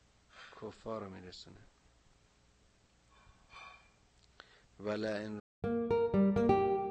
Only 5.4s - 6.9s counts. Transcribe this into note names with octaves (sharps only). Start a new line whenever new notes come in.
A#3
A#4
G3
A#3
G4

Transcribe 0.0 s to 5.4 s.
کفار رو میرسونه. ولئن